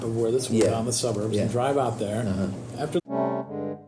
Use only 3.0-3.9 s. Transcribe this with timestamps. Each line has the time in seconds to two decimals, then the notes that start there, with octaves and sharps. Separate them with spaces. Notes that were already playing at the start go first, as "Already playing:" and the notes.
3.08 C3 G3 A3 C#4
3.45 G2 D3 G#3